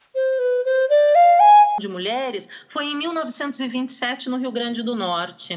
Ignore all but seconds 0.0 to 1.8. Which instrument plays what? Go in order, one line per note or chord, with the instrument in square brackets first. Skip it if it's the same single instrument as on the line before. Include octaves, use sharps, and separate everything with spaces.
[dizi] C5
B4
C5
D5
F5
G#5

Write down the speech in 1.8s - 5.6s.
de mulheres, foi em 1927 no Rio Grande do Norte.